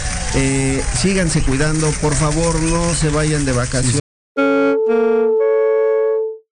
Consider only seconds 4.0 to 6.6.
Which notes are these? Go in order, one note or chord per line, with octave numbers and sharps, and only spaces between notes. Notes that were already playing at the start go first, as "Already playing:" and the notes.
C#4 A4
A#3
C#5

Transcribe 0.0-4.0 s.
Eh, síganse cuidando, por favor, no se vayan de Si vacaciones.